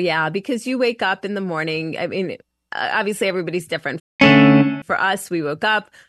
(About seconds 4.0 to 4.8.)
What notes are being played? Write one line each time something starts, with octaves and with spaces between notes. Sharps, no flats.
D3 A3 C#4